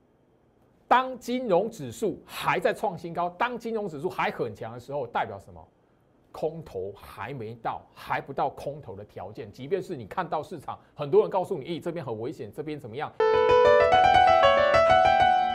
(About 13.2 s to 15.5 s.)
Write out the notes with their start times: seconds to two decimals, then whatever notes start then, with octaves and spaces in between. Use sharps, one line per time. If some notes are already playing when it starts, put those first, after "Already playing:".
Already playing: A4 B4
13.34 B4
13.49 B4
13.65 D5
13.80 E5
13.92 F#5
14.04 G5
14.14 F#5
14.27 E5
14.43 C#5
14.57 D5
14.74 E5
14.90 F#5
15.05 G5
15.20 F#5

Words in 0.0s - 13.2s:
当金融指数还在创新高，当金融指数还很强的时候，代表什么？空头还没到，还不到空头的条件。即便是你看到市场，很多人告诉你，咦，这边很危险，这边怎么样？